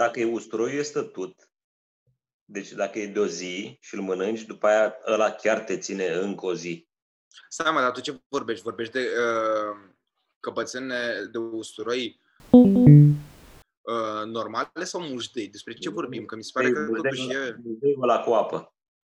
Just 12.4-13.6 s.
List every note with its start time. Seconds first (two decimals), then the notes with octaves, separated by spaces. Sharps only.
12.54 B3
12.65 G3
12.76 B3
12.87 D3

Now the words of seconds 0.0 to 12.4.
dacă e usturoiul, e stătut. Deci dacă e de o zi și îl mănânci, după aia ăla chiar te ține încă o zi. Stai mă, dar tu ce vorbești? Vorbești de uh, căpățâne de usturoi